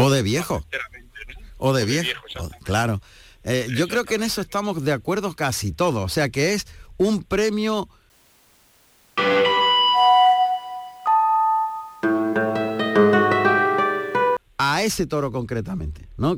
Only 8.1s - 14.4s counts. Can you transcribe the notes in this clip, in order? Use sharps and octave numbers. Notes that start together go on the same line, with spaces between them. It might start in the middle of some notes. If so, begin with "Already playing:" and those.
G4 B4
B5
F#5
A5 D#6
A2
A2
E5
D#5
G#2
F#4
E5
G4
D5
B4